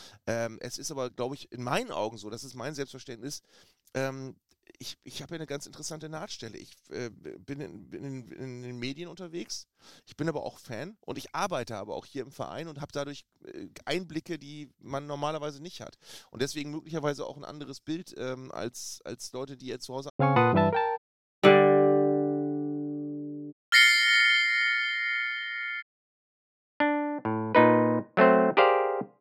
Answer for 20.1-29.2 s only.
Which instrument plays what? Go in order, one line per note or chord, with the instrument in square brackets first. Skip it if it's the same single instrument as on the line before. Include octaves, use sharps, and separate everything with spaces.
[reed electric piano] C#3 C4 F5 G#5 C#6
A#2 B4 F#5 A5 C6 D#6
G2 E3 G3 B4 E5 A5
A#4 G5 A5
[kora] D3 G3
[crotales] F6 A6 A#6 C7 C#7 G7
[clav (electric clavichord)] D4
A2
A#2 D#4 B4
F#3 A3 C4 C5
G4 G#4 A#4 C5 D5 F5